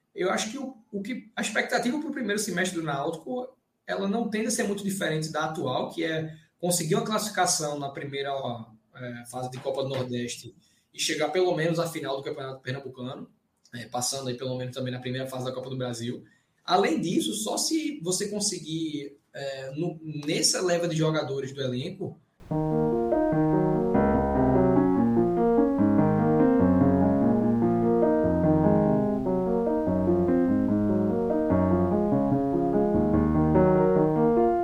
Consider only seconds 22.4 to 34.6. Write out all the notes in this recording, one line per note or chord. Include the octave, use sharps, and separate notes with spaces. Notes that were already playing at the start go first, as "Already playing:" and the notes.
D#3
A#3
F4
D#4
D#3
F#3
A#3
C#2
C#2
C3
F#3
C#4
A#2
F3
A#3
C#4
G#2
D#3
A#3
C4
F#2
C#3
G#3
A#2
A#2
F3
A#3
D#4
F2
D#3
G#3
C3
C3
F#3
A#3
D#4
F#2
F3
C4
G#2
G#2
F#3
A#3
D#4
F#2
F3
G#3
C#3
C#3
F3
G#3
D#2
D#2
D#3
F#3
A#4
D#3
A#3
F4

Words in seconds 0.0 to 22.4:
eu acho que o, o que a expectativa para o primeiro semestre do Náutico ela não tende a ser muito diferente da atual, que é conseguir uma classificação na primeira é, fase de Copa do Nordeste e chegar pelo menos à final do Campeonato Pernambucano, é, passando aí pelo menos também na primeira fase da Copa do Brasil. Além disso, só se você conseguir, é, no, nessa leva de jogadores do elenco,